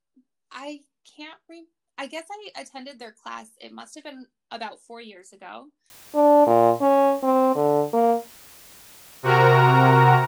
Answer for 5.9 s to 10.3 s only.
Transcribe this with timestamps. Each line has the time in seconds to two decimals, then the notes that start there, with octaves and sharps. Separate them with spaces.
6.15 D4
6.47 A#2
6.81 C#4
7.23 C4
7.55 D3
7.93 A#3
9.23 C3 F#4 A#4 A#5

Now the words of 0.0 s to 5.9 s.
I can't re I guess I attended their class. It must have been about 4 years ago